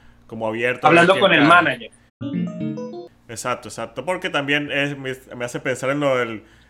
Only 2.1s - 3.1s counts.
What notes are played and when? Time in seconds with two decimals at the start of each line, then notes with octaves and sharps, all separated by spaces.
2.21 A#2 C#4 D4
2.33 F3 A3 A#3
2.47 D#5
2.60 C#3 A3 D#4
2.77 B4
2.93 F4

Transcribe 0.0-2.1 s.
como abierto. Hablando con el cae. manager.